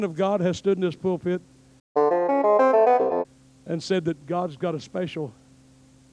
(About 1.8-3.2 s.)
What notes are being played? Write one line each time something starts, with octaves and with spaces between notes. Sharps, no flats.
D3
F3
C#4
G#3
C4
A3
B3
C2
F2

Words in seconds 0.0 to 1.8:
of God have stood in this pulpit